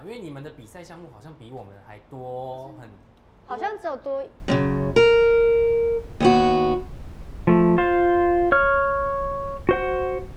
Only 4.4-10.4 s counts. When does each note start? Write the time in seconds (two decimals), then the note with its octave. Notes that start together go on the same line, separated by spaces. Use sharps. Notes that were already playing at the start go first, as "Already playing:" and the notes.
4.48 F#2 A2 C#3
4.96 A#4
6.20 D#2 B3 F#4
7.47 F3 A3
7.78 F4 C5
8.52 C#5 F6
9.69 F#4 C5 F#5